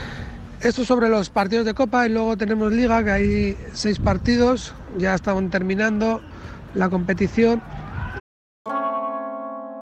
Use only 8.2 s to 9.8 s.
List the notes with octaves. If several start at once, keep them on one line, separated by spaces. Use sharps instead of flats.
A3 C4 C#4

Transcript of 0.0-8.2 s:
Esto sobre los partidos de Copa y luego tenemos Liga, que hay seis partidos, ya están terminando la competición.